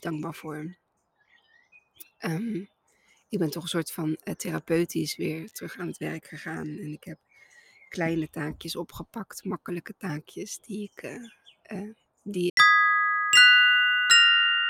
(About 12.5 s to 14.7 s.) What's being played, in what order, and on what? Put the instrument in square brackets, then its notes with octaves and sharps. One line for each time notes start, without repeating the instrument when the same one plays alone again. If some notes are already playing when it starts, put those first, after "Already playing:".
[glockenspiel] D#6 G#6 B6
F#6 B6 F7
F6 A#6 F7